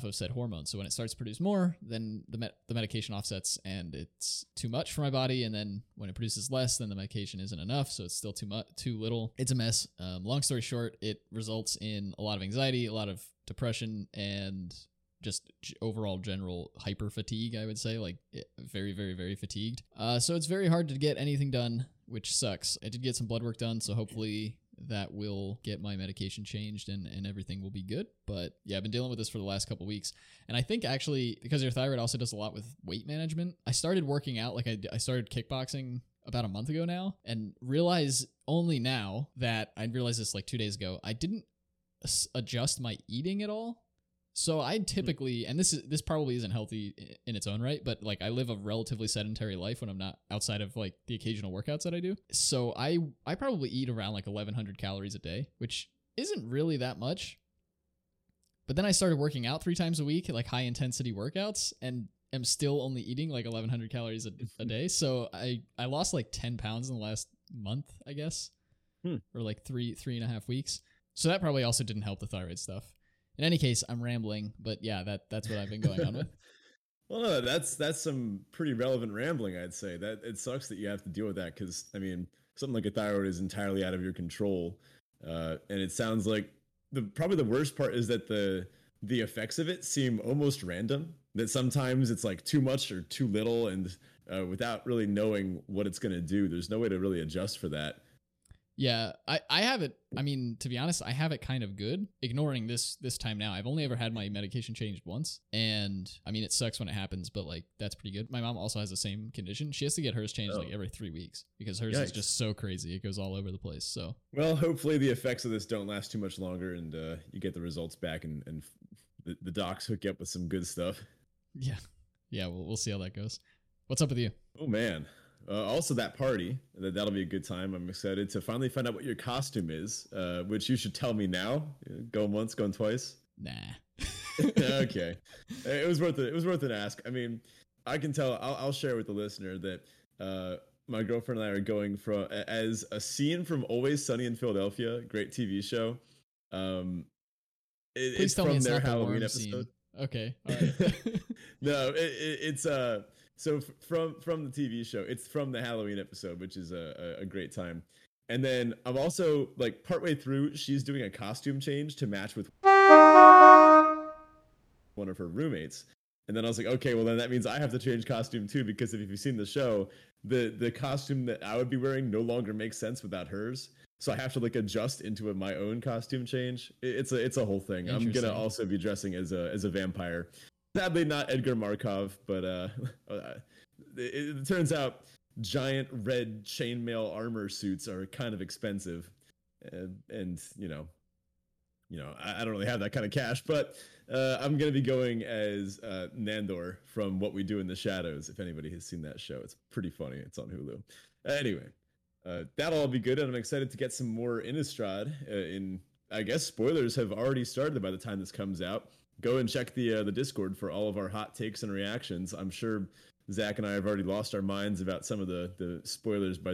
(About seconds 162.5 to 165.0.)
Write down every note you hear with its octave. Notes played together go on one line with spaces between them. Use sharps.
G4
D#4
F#4
D#4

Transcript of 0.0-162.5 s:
of said hormone. So when it starts to produce more, then the med- the medication offsets, and it's too much for my body. And then when it produces less, then the medication isn't enough, so it's still too much, too little. It's a mess. Um, long story short, it results in a lot of anxiety, a lot of depression, and just overall general hyper fatigue, I would say, like very, very, very fatigued. Uh, so it's very hard to get anything done, which sucks. I did get some blood work done, so hopefully that will get my medication changed and, and everything will be good. But yeah, I've been dealing with this for the last couple weeks. And I think actually, because your thyroid also does a lot with weight management, I started working out, like I, I started kickboxing about a month ago now and realize only now that I realized this like two days ago, I didn't adjust my eating at all so I typically, and this is this probably isn't healthy in its own right, but like I live a relatively sedentary life when I'm not outside of like the occasional workouts that I do. So I I probably eat around like 1100 calories a day, which isn't really that much. But then I started working out three times a week, like high intensity workouts, and am still only eating like 1100 calories a, a day. So I I lost like 10 pounds in the last month, I guess, hmm. or like three three and a half weeks. So that probably also didn't help the thyroid stuff. In any case, I'm rambling, but yeah, that that's what I've been going on with. Well, no, that's that's some pretty relevant rambling, I'd say. That it sucks that you have to deal with that because I mean, something like a thyroid is entirely out of your control, uh, and it sounds like the probably the worst part is that the the effects of it seem almost random. That sometimes it's like too much or too little, and uh, without really knowing what it's going to do, there's no way to really adjust for that. Yeah, I, I have it. I mean, to be honest, I have it kind of good. Ignoring this this time now, I've only ever had my medication changed once, and I mean, it sucks when it happens, but like that's pretty good. My mom also has the same condition. She has to get hers changed oh. like every three weeks because hers Yikes. is just so crazy. It goes all over the place. So well, hopefully the effects of this don't last too much longer, and uh, you get the results back, and and the, the docs hook you up with some good stuff. Yeah, yeah. We'll we'll see how that goes. What's up with you? Oh man, uh, also, that party that that'll be a good time. I'm excited to finally find out what your costume is, uh, which you should tell me now. Going once, going twice. Nah. okay, it was worth it. It was worth an ask. I mean, I can tell. I'll, I'll share with the listener that uh, my girlfriend and I are going from as a scene from Always Sunny in Philadelphia, great TV show. Um, it, Please it's tell from me it's their Halloween episode. Scene. Okay. no, it, it, it's uh so f- from from the TV show, it's from the Halloween episode, which is a, a, a great time. And then I'm also like partway through, she's doing a costume change to match with